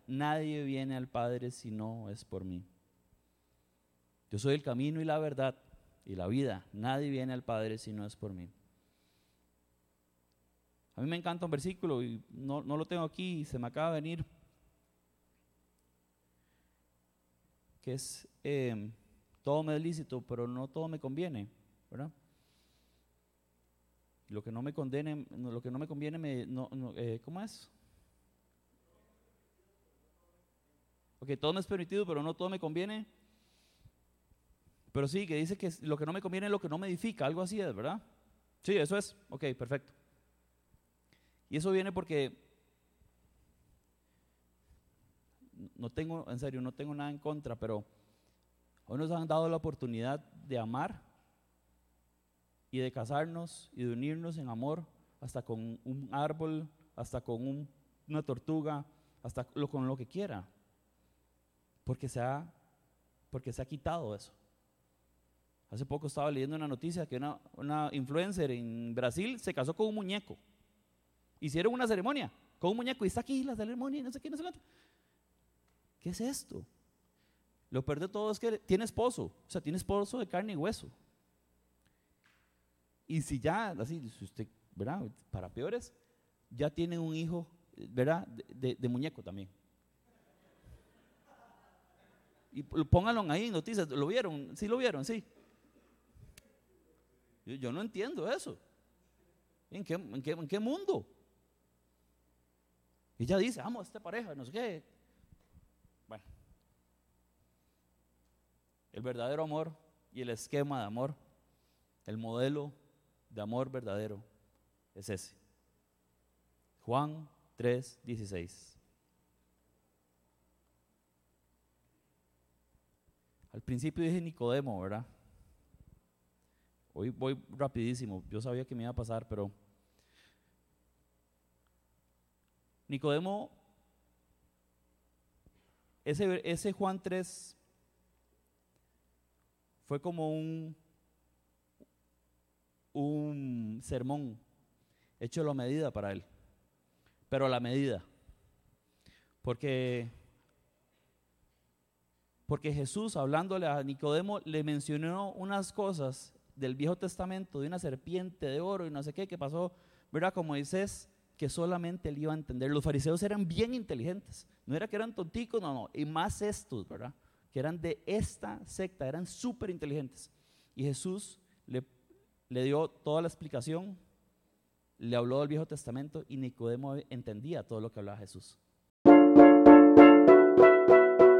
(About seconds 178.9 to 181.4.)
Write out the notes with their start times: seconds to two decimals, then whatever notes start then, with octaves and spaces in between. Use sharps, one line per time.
179.06 D4 F4 A4 C#5 F5
179.36 D4 F4 A4 C#5 F5
179.66 D4 F4 A4 C#5 F5
179.97 D4 F4 A4 C#5 F5
180.28 F#4 B4 E5
180.57 F#4 B4 E5
180.88 F#4 B4 E5
181.19 F#4 B4 E5